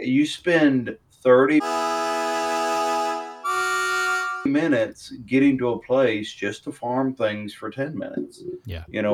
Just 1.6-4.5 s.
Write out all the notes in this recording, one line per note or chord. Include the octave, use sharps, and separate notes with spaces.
B3 E4 G#4
F#4 D6 F6